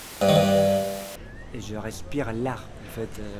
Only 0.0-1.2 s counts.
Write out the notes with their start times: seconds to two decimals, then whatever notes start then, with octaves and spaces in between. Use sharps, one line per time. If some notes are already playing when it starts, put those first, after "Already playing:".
0.22 G2
0.29 D#3
0.36 G2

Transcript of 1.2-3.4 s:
et je respire l'art. En fait,